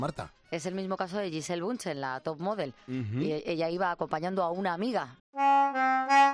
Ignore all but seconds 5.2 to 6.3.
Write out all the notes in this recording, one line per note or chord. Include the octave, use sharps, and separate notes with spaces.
C#4
C4
C#4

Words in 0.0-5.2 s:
Marta. Es el mismo caso de Giselle Bunchen, la top model. Y ella iba acompañando a una amiga